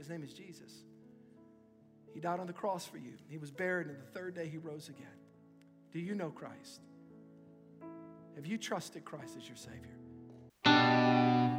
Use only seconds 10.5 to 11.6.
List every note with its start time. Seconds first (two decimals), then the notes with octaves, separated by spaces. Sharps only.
10.66 B2 D4 G4